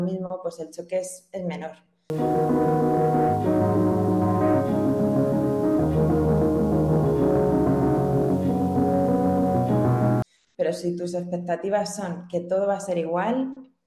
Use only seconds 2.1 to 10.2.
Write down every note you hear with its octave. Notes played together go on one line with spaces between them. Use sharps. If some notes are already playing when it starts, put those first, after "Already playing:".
Already playing: D#3
B3 D#4 F#4
D#3
B3 D#4 F#4
D#3
B3 D#4 F#4
D#3
B3 D#4 F#4
G#2
F#3 D#4
G#2
F#3 D#4
G#2
F#3 D#4
G#2
F#3 D#4
C#3
G#3
D#4
C#3
G#3 D#4
C#3
G#3 D#4
C#3
G#3 D#4
D#2
D#3 G#3
D#2
D#3 G#3
D#2
D#3 G#3
D#2
D#3 G#3
C#2
C#3 F#3 D#4
C#2
C#3 F#3 D#4
C#2
C#3 F#3 D#4
C#2
C#3 F#3 D#4
F#2
C#3 B3
F#2
C#3 B3
F#2
C#3 B3
F#2
C#3 B3
B2
G#3 D#4 G#4
B2
G#3 D#4 G#4